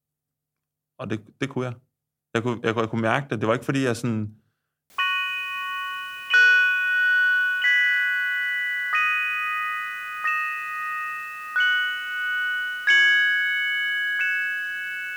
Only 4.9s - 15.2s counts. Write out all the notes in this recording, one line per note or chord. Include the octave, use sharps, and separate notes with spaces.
C#6 F#6 A#6 D#7 F#7
F#6 A#6 D#7 F#7
G#6 B6 F#7
D#6 A#6 D#7 F#7
D#6 A#6 E7
F#6 C#7 F#7
G#6 C#7 F#7
F#6 C#7 E7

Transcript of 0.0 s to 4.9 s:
Og det, det kunne jeg. Jeg kunne, jeg, kunne, jeg kunne mærke det. Det var ikke fordi, jeg sådan,